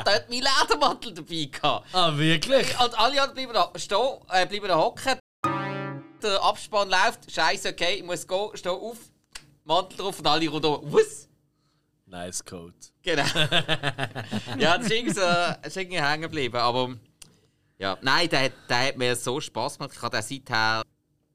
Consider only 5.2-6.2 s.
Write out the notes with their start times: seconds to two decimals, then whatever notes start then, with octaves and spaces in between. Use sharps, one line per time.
5.44 C#3 G3 D#4 E4 B5 D#6